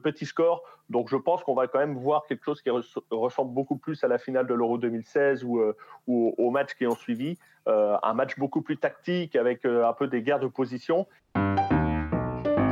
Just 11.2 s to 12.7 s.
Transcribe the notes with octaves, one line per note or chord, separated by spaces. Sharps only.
G2
G5
D#2
B1
D4
G#1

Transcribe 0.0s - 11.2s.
petits scores. Donc je pense qu'on va quand même voir quelque chose qui ressemble beaucoup plus à la finale de l'Euro 2016 ou, euh, aux matchs qui ont suivi. Euh, un match beaucoup plus tactique avec un peu des guerres de position.